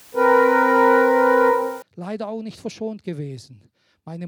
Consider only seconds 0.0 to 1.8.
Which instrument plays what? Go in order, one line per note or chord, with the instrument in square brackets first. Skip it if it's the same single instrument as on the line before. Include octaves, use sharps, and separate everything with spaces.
[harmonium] C4 A#4 B4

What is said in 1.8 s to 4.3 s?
leider auch nicht verschont gewesen. Meine